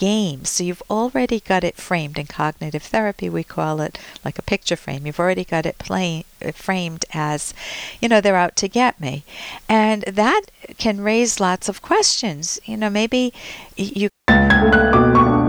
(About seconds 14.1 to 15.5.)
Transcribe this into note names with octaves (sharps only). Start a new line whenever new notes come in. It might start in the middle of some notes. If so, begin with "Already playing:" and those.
C#2 A6
G#6
A3
F#6
B2 D6
C#6
D4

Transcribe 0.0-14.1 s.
games. So you've already got it framed. In cognitive therapy, we call it like a picture frame. You've already got it play, framed as, you know, they're out to get me. And that can raise lots of questions. You know, maybe you